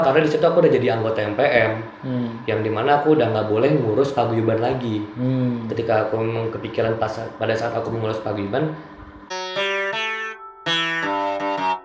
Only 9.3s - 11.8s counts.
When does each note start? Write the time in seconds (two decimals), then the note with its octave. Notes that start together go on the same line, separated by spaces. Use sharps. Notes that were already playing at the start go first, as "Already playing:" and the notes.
Already playing: F#3
9.56 G3
9.93 A3
10.66 E3
11.03 G2
11.40 G2
11.58 F#2